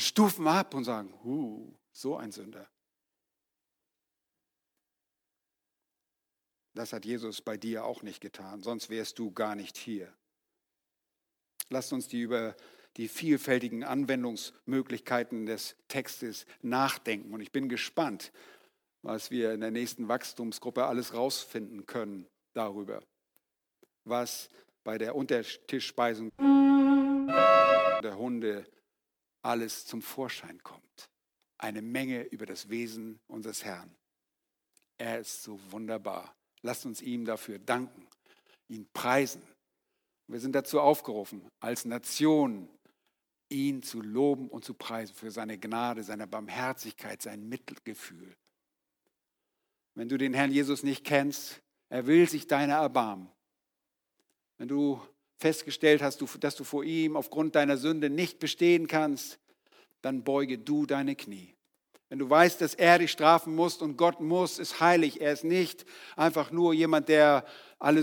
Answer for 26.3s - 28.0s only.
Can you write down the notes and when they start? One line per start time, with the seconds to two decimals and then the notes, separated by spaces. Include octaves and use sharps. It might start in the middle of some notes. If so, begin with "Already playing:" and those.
26.40 C#4
27.30 C#5 E5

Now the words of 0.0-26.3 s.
stufen ab und sagen, huh, so ein Sünder? Das hat Jesus bei dir auch nicht getan, sonst wärst du gar nicht hier. Lasst uns die über die vielfältigen Anwendungsmöglichkeiten des Textes nachdenken. Und ich bin gespannt, was wir in der nächsten Wachstumsgruppe alles rausfinden können darüber, was bei der Untertischspeisung